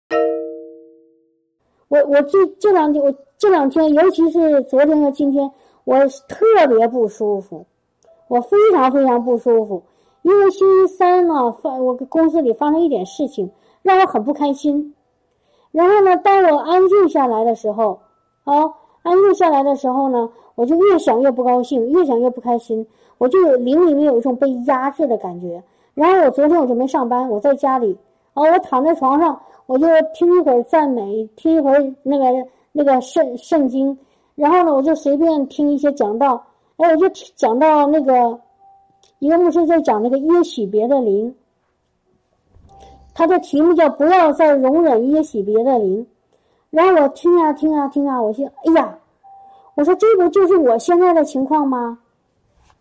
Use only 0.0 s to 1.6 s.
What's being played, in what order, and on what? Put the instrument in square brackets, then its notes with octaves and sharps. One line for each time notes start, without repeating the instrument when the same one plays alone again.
[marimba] E4 A#4 D#5 F5 E6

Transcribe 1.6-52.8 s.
我我这这两天我。这两天，尤其是昨天和今天，我特别不舒服，我非常非常不舒服。因为星期三呢，发我公司里发生一点事情，让我很不开心。然后呢，当我安静下来的时候，啊，安静下来的时候呢，我就越想越不高兴，越想越不开心，我就有灵里面有一种被压制的感觉。然后我昨天我就没上班，我在家里，啊，我躺在床上，我就听一会儿赞美，听一会儿那个。那个圣圣经，然后呢，我就随便听一些讲道，哎，我就讲到那个一个牧师在讲那个耶许别的灵，他的题目叫不要再容忍耶许别的灵，然后我听啊听啊听啊，我心哎呀，我说这不就是我现在的情况吗？